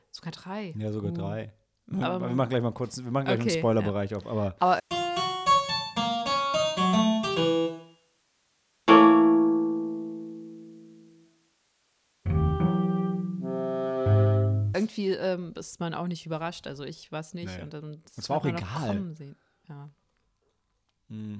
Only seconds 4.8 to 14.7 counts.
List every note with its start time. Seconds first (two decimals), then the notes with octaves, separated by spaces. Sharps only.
4.91 F4
5.17 F#4
5.46 C#5
5.69 A5
5.97 A#3
6.26 C#4
6.54 D#4
6.77 F#3
6.93 A3
7.23 G4
7.37 E3
8.88 E3 A3 A#3 C#5
12.26 F1 D#2 G4
12.60 E3 F#3
13.34 C3
14.06 G#2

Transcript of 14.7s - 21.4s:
irgendwie ähm, ist man auch nicht überrascht. Also ich war es nicht. Nee. Und dann Es war auch egal. kommen Sehen. Ja.